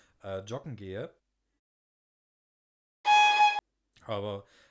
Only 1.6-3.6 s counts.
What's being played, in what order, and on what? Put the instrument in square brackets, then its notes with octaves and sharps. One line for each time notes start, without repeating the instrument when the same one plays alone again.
[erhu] G#5